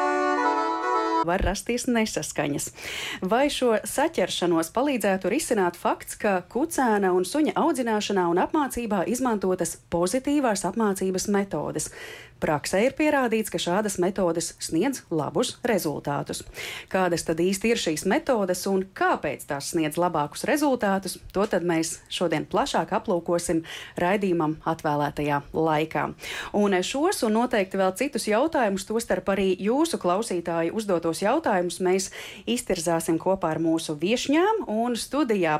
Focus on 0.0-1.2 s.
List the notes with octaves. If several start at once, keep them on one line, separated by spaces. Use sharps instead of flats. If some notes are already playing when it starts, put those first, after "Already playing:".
Already playing: D4 F#4
B4
E4 A4
E4 A4
F#4 B4
E4 A4